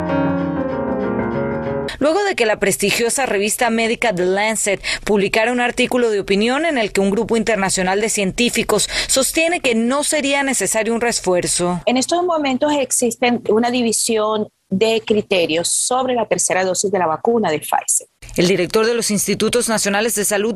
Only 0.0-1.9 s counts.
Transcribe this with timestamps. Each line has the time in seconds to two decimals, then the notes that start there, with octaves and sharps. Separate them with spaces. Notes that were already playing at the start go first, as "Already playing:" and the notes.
Already playing: F2 D#4
0.09 D#3 C#4
0.25 F2
0.40 D#3
0.56 D#2 C4
0.72 C#3 A#3
0.88 C2 C4
0.96 G#3
1.03 A#2 A#3
1.19 C#2
1.35 C#3
1.51 D#2
1.66 C#3